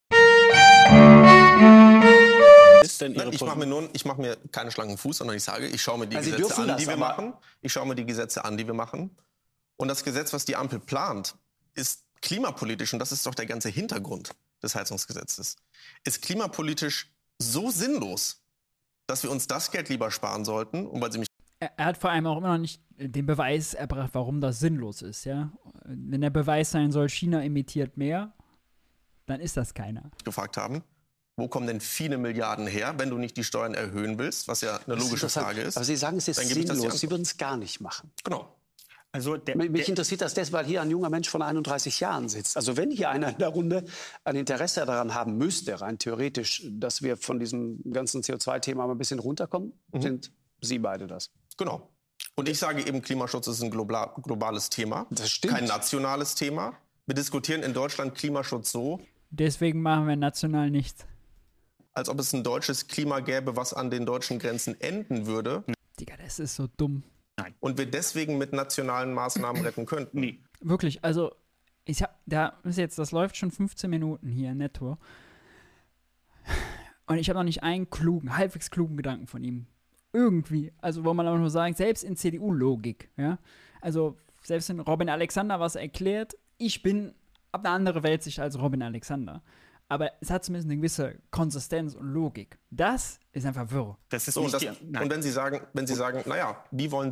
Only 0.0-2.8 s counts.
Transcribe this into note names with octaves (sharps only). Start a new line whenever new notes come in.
A#4
G5
D2
F#4
A3
A#4
D5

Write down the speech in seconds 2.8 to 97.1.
ist denn Ihre Nein, ich mache mir nur, ich mache mir keinen schlanken Fuß, sondern ich sage, ich schaue mir die Sie Gesetze an, das, die wir machen. Ich schaue mir die Gesetze an, die wir machen. Und das Gesetz, was die Ampel plant, ist klimapolitisch und das ist doch der ganze Hintergrund des Heizungsgesetzes. Ist klimapolitisch so sinnlos, dass wir uns das Geld lieber sparen sollten. Und weil Sie mich Er, er hat vor allem auch immer noch nicht den Beweis erbracht, warum das sinnlos ist, ja. Wenn der Beweis sein soll, China emittiert mehr, dann ist das keiner. gefragt haben, wo kommen denn viele Milliarden her, wenn du nicht die Steuern erhöhen willst, was ja eine logische Frage ist. Aber Sie sagen, es ist sinnlos. Sie würden es gar nicht machen. Genau. Also der, Mich mich der, interessiert das deshalb, weil hier ein junger Mensch von 31 Jahren sitzt. Also wenn hier einer in der Runde ein Interesse daran haben müsste, rein theoretisch, dass wir von diesem ganzen CO2-Thema mal ein bisschen runterkommen, Mhm. sind Sie beide das. Genau. Und ich sage eben, Klimaschutz ist ein globa- globales Thema, Das stimmt. kein nationales Thema. Wir diskutieren in Deutschland Klimaschutz so, Deswegen machen wir national nichts. als ob es ein deutsches Klima gäbe, was an den deutschen Grenzen enden würde Digga, das ist so dumm. und wir deswegen mit nationalen Maßnahmen retten könnten. nee. Wirklich, also ich hab, da ist jetzt, das läuft schon 15 Minuten hier netto. Und ich habe noch nicht einen klugen, halbwegs klugen Gedanken von ihm. Irgendwie. Also, wo man auch nur sagen, selbst in CDU-Logik, ja. Also, selbst wenn Robin Alexander was erklärt, ich bin ab eine andere Weltsicht als Robin Alexander. Aber es hat zumindest eine gewisse Konsistenz und Logik. Das ist einfach wirr. Das ist So, das, die, und wenn Sie sagen, wenn Sie sagen, naja, wie wollen